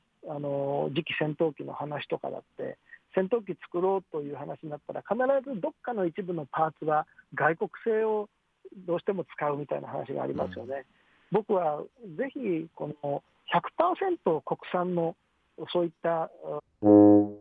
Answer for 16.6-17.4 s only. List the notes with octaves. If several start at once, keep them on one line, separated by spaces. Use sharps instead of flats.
G#2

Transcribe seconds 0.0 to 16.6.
あの次期戦闘機の話とかだって、戦闘機作ろうという話になったら、必ずどっかの一部のパーツは外国製をどうしても使うみたいな話がありますよね。僕は ぜひこの100%国産の そういった